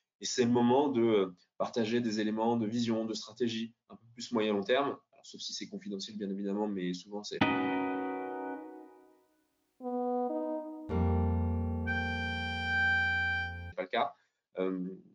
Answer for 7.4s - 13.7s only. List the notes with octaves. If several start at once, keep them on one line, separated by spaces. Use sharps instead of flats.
C#4 D#4 F#4 A#4 B4 D#5
B3
D#4
F2 G3 A#3
G5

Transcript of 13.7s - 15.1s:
pas le cas. Euh,